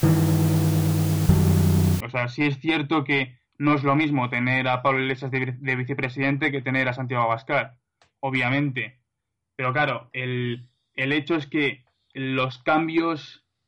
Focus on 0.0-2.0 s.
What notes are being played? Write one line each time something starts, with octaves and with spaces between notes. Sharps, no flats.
G2 D#3 E3
F#2 D#3 F#3 G3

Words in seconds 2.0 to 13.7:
O sea, sí es cierto que no es lo mismo tener a Pablo Iglesias de, vicepresidente que tener a Santiago Abascal, obviamente. Pero claro, el, hecho es que los cambios